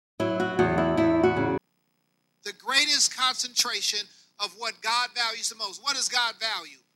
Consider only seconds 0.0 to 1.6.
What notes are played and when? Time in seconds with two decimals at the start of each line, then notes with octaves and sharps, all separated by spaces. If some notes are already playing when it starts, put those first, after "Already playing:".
0.20 F#3 E4
0.40 F#4
0.59 E2 F#4
0.78 E4
0.97 E2 E4
1.23 F#4
1.37 C#3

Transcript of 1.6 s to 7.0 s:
The greatest concentration of what God values the most. What does God value?